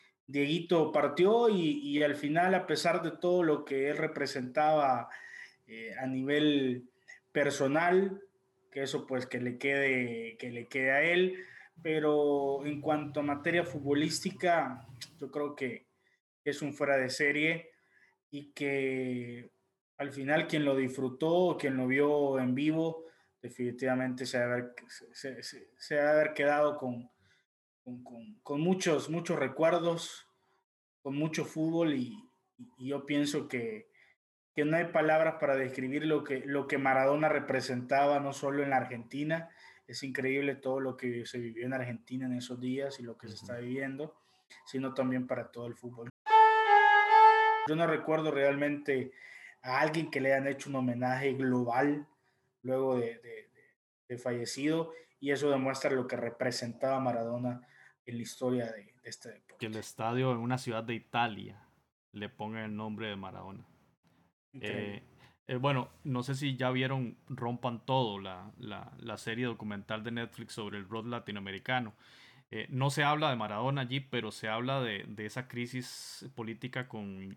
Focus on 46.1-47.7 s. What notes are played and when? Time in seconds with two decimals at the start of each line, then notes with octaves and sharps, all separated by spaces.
46.27 A4
46.67 G#4
47.08 A4